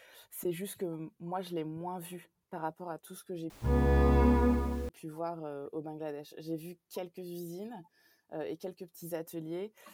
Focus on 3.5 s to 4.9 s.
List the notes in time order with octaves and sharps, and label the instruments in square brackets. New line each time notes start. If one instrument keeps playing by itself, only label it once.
[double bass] C#2 B3